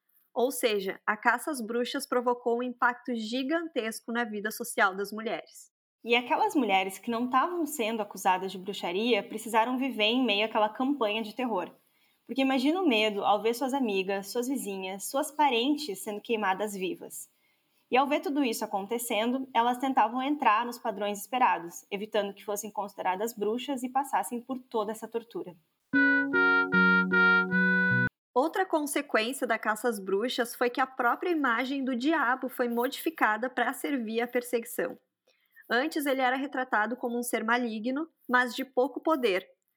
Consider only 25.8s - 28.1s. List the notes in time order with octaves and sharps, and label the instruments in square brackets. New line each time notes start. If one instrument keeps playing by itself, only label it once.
[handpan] C#4 [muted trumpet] B4
[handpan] F#4 [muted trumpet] A#4
[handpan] F#3 [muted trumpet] A#4
[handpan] F#4 [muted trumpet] A#4
[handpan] F#3 [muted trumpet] B4
[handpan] B2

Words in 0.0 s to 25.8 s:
Ou seja, a caça às bruxas provocou um impacto gigantesco na vida social das mulheres. E aquelas mulheres que não estavam sendo acusadas de bruxaria precisaram viver em meio àquela campanha de terror. Porque imagina o medo ao ver suas amigas, suas vizinhas, suas parentes sendo queimadas vivas. E ao ver tudo isso acontecendo, elas tentavam entrar nos padrões esperados, evitando que fossem consideradas bruxas e passassem por toda essa tortura.